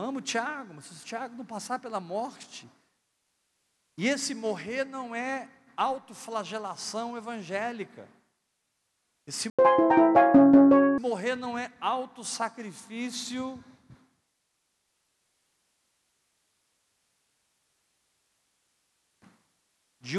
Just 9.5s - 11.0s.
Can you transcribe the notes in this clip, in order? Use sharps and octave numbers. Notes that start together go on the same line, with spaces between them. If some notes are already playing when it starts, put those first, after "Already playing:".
C5
G#5 C6
E4
G5 A#5
E4
C#5 F5 G#5
C#4
C#4
C#5